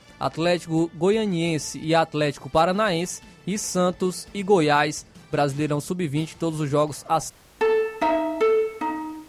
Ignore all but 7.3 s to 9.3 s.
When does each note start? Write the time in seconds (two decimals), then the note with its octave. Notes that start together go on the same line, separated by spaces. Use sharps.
7.61 A4
8.01 D#4 E5
8.41 A4
8.81 D#4